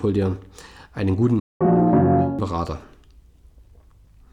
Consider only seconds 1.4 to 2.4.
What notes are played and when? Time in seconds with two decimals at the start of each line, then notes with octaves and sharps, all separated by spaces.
1.61 A#1 A#2 F3 F#4
1.76 D#4
1.92 F#1 F#2 C#3 F3 C#4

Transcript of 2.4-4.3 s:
Berater.